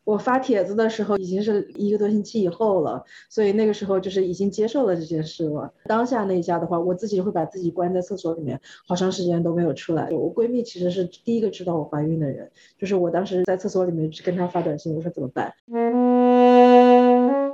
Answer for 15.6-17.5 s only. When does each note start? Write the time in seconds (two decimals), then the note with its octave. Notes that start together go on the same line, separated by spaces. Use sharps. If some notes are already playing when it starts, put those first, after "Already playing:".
15.71 A#3
15.90 B3
17.28 C#4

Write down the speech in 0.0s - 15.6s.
我发帖子的时候已经是一个多星期以后了，所以那个时候就是已经接受了这件事了。当下那一下的话，我自己会把自己关在厕所里面，好长时间都没有出来。我闺蜜其实是第一个知道我怀孕的人，就是我当时在厕所里面跟她发短信，我说怎么办？